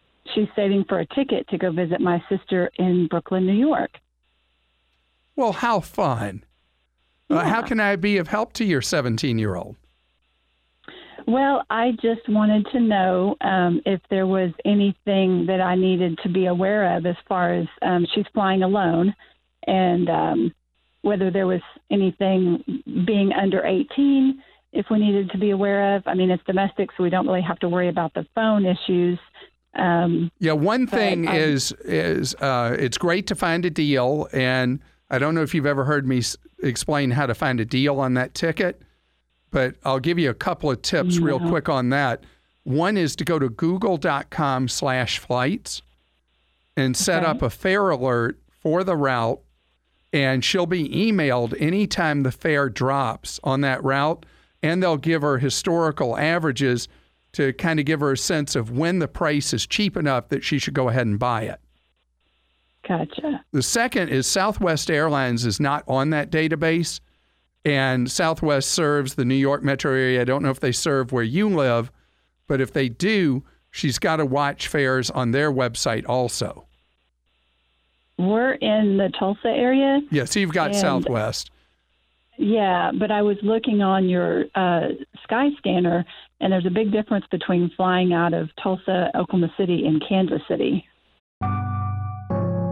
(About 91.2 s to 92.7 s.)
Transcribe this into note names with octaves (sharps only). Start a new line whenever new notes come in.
G2 B2 F#5 D6
G#2 C3 F3 C#5 G#5